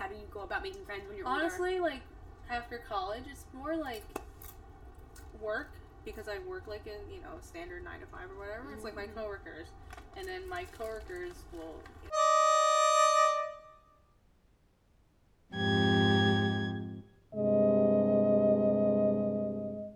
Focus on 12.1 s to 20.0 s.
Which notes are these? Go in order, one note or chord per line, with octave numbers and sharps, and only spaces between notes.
D5 D#5
F2 G#2 G4 G#6
G2 C3 G#3 D#5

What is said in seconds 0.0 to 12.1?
How do you go about making friends when you're Honestly, like after college, it's more like work because I work like in you know standard nine to five or whatever. It's like my Mhm. coworkers, and then my coworkers will you